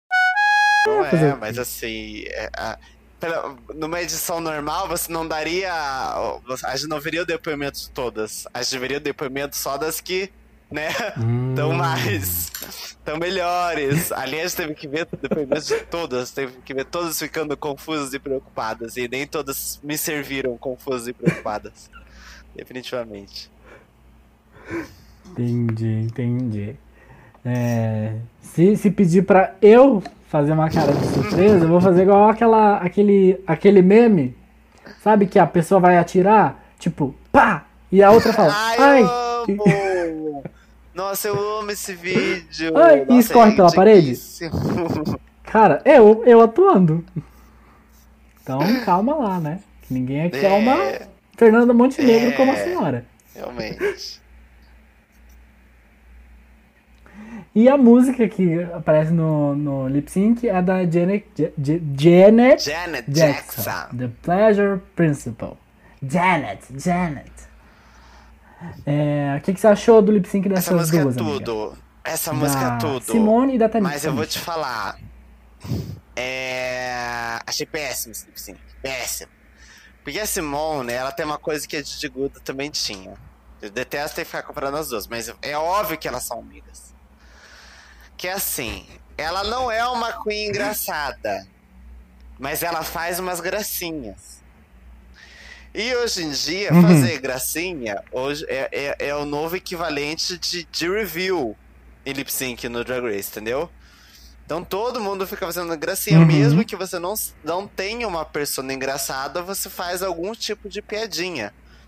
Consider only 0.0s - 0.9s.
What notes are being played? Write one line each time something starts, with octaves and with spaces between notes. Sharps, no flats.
F#5
G#5